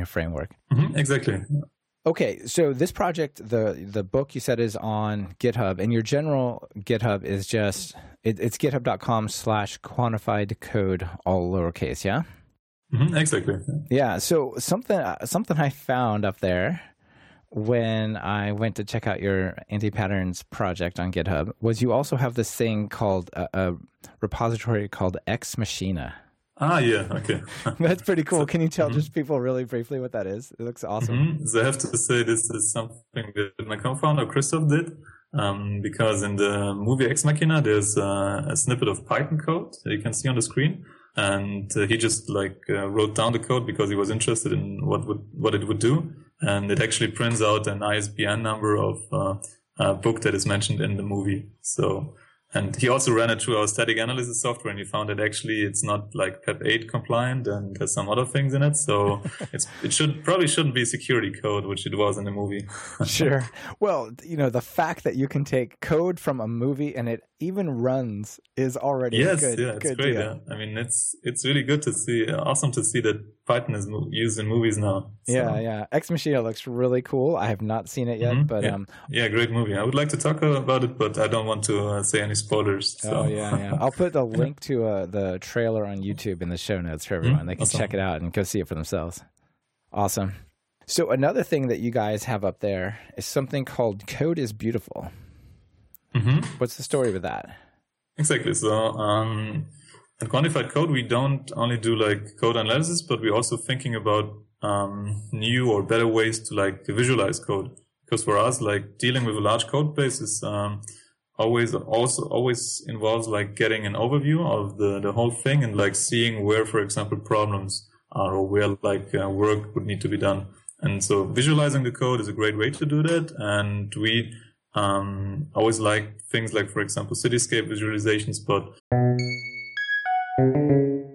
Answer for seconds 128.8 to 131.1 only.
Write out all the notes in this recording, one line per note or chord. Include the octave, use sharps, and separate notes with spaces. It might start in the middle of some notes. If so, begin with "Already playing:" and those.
B2
C#7
G#6
F#5
C3
D3
C#3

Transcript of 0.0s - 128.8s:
your framework. Mhm, exactly. Okay, so this project, the the book you said is on GitHub, and your general GitHub is just it, it's github.com slash quantified code, all lowercase. Yeah, hmm exactly. yeah. So something something I found up there when I went to check out your anti patterns project on GitHub was you also have this thing called a, a repository called Ex Machina. Ah, yeah, okay. That's pretty cool. Can you tell just people really briefly what that is? It looks awesome. Mhm. So I have to say this is something that my co-founder Christoph did. Um, because in the movie Ex Machina, there's uh, a snippet of Python code that you can see on the screen. And uh, he just like uh, wrote down the code because he was interested in what would, what it would do. And it actually prints out an ISBN number of uh, a book that is mentioned in the movie. So, and he also ran it through our static analysis software and he found that actually it's not like PEP 8 compliant and there's some other things in it. So it's, it should, probably shouldn't be security code, which it was in the movie. sure. Well, you know, the fact that you can take code from a movie and it even runs is already yes, good, yeah, it's good great. Yeah. I mean, it's, it's really good to see, awesome to see that Python is used in movies now. So, Yeah, yeah. Ex Machina looks really cool. I have not seen it yet, mhm, but yeah. um, yeah, great movie. I would like to talk about it, but I don't want to uh, say any spoilers. So. oh yeah, yeah. I'll put the link to uh, the trailer on YouTube in the show notes for everyone. They can awesome. check it out and go see it for themselves. Awesome. So another thing that you guys have up there is something called Code is Beautiful. Mhm. What's the story with that? Exactly. So, um, in quantified code, we don't only do like code analysis, but we're also thinking about, um, new or better ways to like visualize code. Because for us, like dealing with a large code base is, um, always, also always involves like getting an overview of the, the whole thing and like seeing where, for example, problems are or where like uh, work would need to be done. And so visualizing the code is a great way to do that. And we, um, always like things like, for example, cityscape visualizations, but